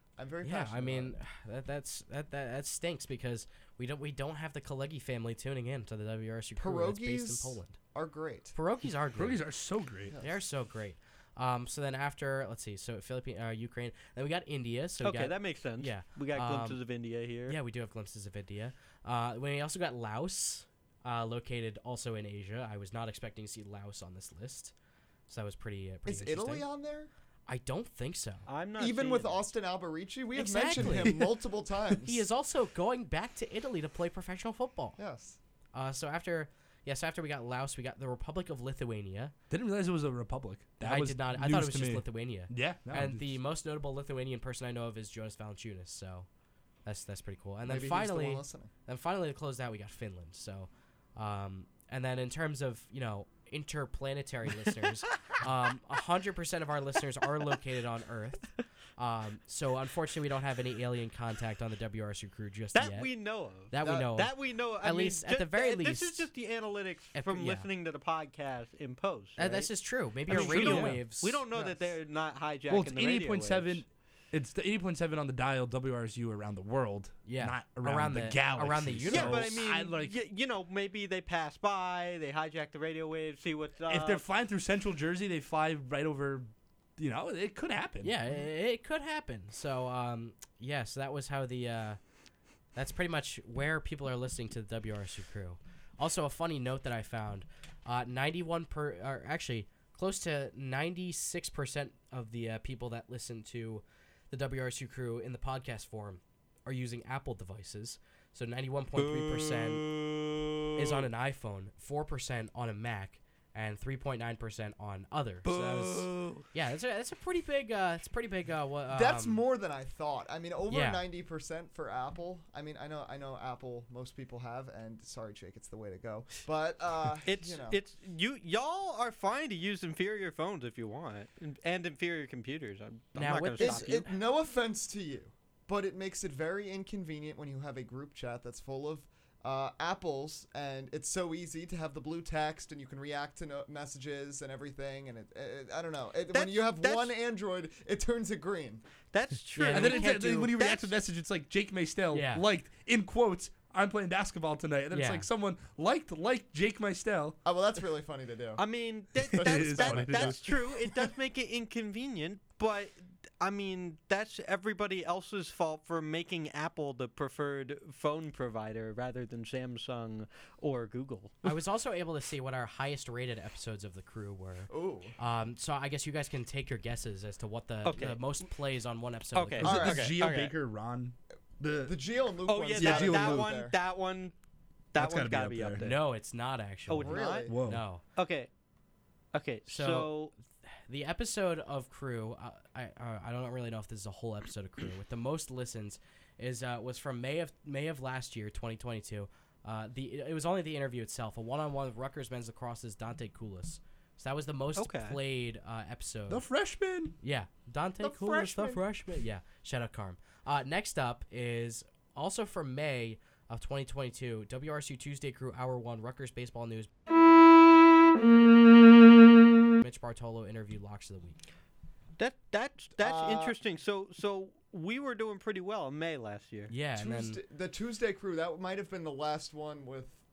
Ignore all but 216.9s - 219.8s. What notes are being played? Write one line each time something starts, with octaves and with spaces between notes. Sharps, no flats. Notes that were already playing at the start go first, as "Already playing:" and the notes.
E4
A#3